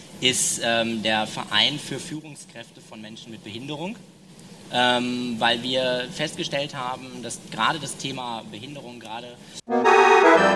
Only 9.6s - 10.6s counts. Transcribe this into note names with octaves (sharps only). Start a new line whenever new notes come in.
B2 A#3 B3
F#4 G4 A4 G#5 A#5 D#6
E4 G#4 A#4 B4 E5
F2 F3 G3 D5 E6 G6